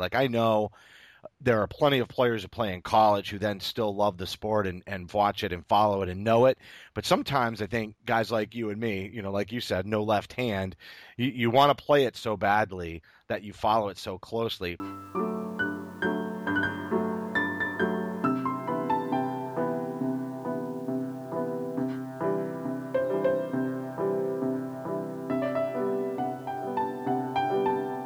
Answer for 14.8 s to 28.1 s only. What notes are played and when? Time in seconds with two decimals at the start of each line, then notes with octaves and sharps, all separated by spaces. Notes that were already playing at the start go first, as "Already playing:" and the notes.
Already playing: G2 E6
15.15 F#3 A3 D6
15.59 G2 F#6
16.02 F#3 A3 G6
16.47 G2 G6
16.56 F#6
16.63 G6
16.91 F#3 A3
17.35 G2 A6
17.60 A6
17.79 F#3 A3 G6
18.24 C3 E6
18.45 C6
18.67 E3 B3 B5
18.90 A5
19.12 C3 G5
19.57 E3 B3
20.01 C3
20.45 E3 B3
20.88 C3
21.32 E3 B3
21.77 C3
22.21 E3 G3
22.65 C3
22.94 C5
23.10 E3 G3
23.24 C5
23.53 C3
23.98 E3 G3
24.42 C3
24.85 E3 G3
25.30 C3 E5
25.42 D5
25.55 E5
25.75 G3 B3
26.18 C3 F#5
26.47 G5
26.62 G3 B3
26.77 A5
27.06 C3 F#5
27.36 G5
27.50 G3 B3
27.66 A5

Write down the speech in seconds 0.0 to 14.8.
Like I know there are plenty of players who play in college who then still love the sport and, and watch it and follow it and know it. But sometimes I think guys like you and me, you know, like you said, no left hand, you, you want to play it so badly that you follow it so closely.